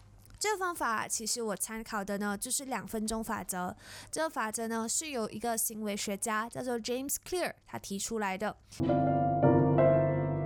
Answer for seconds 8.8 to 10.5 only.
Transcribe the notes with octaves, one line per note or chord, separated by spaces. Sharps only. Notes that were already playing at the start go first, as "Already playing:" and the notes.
Already playing: G1 F2 E3
D5 F5
D5 F5
G1 F2 E3 A#4 D5
C5 E5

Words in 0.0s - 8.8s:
这个方法其实我参考的呢，就是两分钟法则。这个法则呢，是由一个行为学家叫做 James Clear 他提出来的。